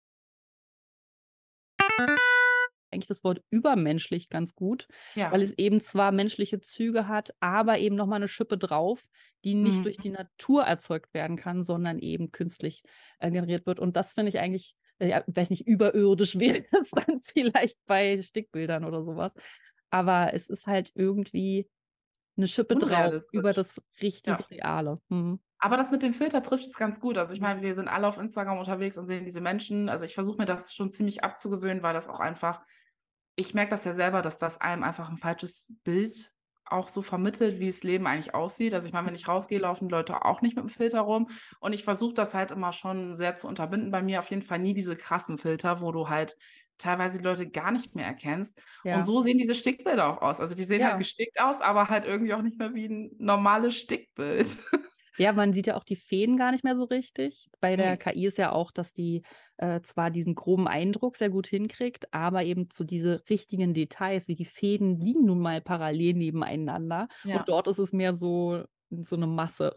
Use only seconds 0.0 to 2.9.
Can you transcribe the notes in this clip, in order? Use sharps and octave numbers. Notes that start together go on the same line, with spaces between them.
G4
A4
B3
D4
B4